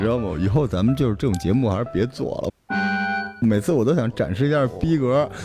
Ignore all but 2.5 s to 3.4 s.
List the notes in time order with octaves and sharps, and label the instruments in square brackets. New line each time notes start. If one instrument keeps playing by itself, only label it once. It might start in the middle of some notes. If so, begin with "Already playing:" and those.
[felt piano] G2 G#3 [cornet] G5 [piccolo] F#6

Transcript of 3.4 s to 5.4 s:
每次我都想展示一下逼格。